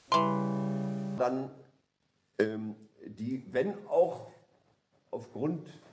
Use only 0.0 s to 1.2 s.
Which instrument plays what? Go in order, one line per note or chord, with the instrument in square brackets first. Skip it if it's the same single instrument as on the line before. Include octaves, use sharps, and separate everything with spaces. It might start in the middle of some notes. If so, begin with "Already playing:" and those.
[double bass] C#3 G3 [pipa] E3 C6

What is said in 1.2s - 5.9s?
dann ähm, die, wenn auch aufgrund